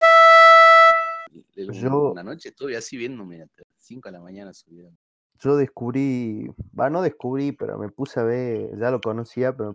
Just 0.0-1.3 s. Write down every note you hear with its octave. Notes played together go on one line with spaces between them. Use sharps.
E5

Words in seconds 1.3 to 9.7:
Yo- Una noche estuve así viéndome hasta 5 de la mañana su video. Yo descubrí, va, no descubrí, pero me puse a ver, ya lo conocía, pero me